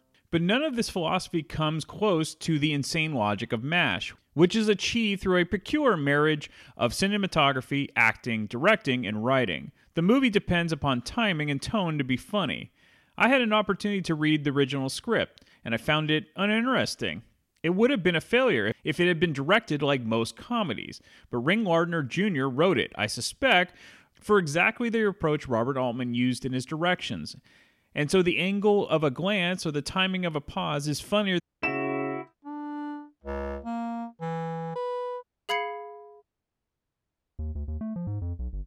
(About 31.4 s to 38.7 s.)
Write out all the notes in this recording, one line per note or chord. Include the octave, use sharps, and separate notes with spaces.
C#3 E4 F#4 E7
D4
C#2
A#3
E3
B4
G#4 F5 B5 G#6 C7 C#7
D#2
D2
D#2
A3
F3
G#2
F2
B1
G1